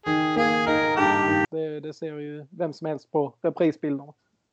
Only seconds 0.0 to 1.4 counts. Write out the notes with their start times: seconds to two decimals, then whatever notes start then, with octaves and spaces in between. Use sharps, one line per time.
0.06 D#3 G#4
0.36 A#3 G#4
0.67 D#4 A#4
0.97 G2 G4
1.27 D#3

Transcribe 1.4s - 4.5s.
Det, det, ser ju vem som helst på reprisbilderna.